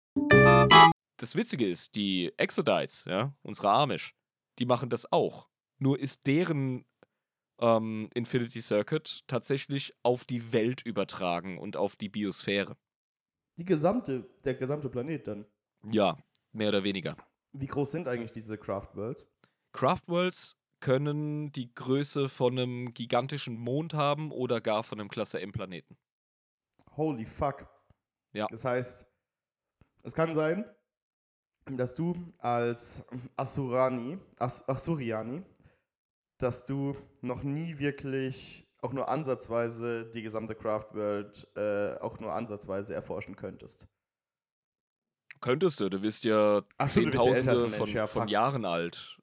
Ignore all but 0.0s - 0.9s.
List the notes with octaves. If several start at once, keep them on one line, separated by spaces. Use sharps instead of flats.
D4
C2 G#4 D5
F4 A5 D#6
E3 E4 F#4 G#4 A4 G#5 B5 D6